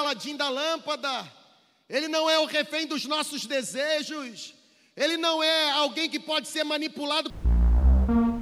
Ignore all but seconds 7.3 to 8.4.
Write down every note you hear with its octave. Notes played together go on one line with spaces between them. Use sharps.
A#1
C2
A#3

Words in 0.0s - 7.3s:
Aladim da lâmpada, ele não é o refém dos nossos desejos. Ele não é alguém que pode ser manipulado